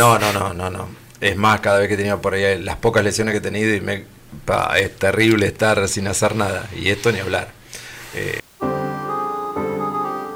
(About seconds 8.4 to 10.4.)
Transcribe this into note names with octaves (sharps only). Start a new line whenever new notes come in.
F2 D3 G3 C4 G4
G#4
F2 D3 G3 C4 A4
G#4
G#4
G4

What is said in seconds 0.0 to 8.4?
No, no, no, no, no. Es más, cada vez que tenía por ahí las pocas lesiones que he tenido y me. Es terrible estar sin hacer nada. Y esto ni hablar.